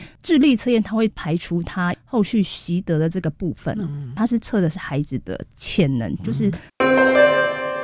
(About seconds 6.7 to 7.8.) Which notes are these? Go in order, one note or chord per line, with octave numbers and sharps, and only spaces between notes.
C4
C5
D5